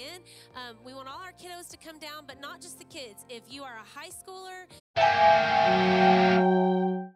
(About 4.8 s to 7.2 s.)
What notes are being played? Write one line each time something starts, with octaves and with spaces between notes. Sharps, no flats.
A3 A#3 E5 G5 G#5
F#3